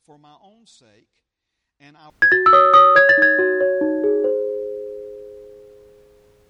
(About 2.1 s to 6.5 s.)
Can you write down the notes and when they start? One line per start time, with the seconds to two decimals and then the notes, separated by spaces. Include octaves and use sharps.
2.22 G#6
2.32 F#4 A6
2.46 E6
2.53 C#5 D#6
2.74 C#5 D#6
2.96 C#5 G#6
3.09 A6
3.18 D#4 G#6
3.39 F#4
3.61 C#5
3.81 D#4
4.04 G#4
4.24 C5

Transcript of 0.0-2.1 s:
for my own sake, and I